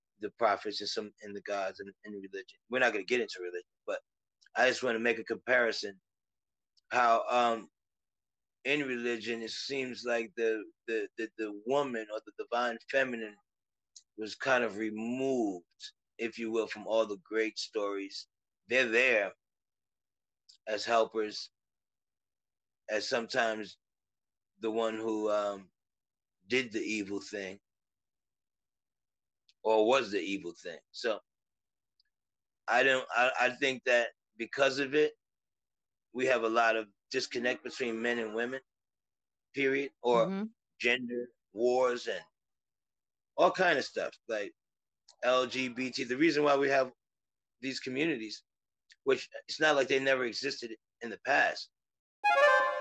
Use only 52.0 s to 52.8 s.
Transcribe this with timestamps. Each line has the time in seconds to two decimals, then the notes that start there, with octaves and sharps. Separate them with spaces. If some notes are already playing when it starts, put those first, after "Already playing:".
52.24 G#5
52.30 F5
52.36 C#5
52.41 D5
52.47 C5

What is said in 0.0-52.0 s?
the prophets and some and the gods and, and religion. We're not going to get into religion, but I just want to make a comparison. How um, in religion it seems like the, the the the woman or the divine feminine was kind of removed, if you will, from all the great stories. They're there as helpers, as sometimes the one who um, did the evil thing or was the evil thing. So I don't. I, I think that because of it, we have a lot of disconnect between men and women. Period, or Mhm. gender wars and all kind of stuff like LGBT. The reason why we have these communities, which it's not like they never existed in the past,